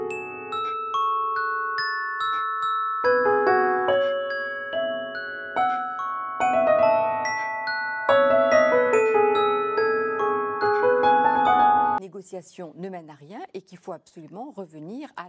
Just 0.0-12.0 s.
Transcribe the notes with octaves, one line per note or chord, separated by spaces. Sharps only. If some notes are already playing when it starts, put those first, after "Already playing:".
Already playing: F#4 G#4 A4
E7
E6
C#6
F#6
A6
E6
E6
B4 G#6
G#4
F#4 G#6
C#5 F#7
G#6
E5 F#7
F#6
F#5 E6
C#6
F#5 D#7
E5
D#5
E5 A5
B6
F#6
C#5 E6
E5
D#5 B6
B4
A4 D#7
G#4
G#4 E6
A4 G#6
G#4 C#6
G#4 F#6
B4
G#5 F#6
A5
G#5
F#5 D#6
G#5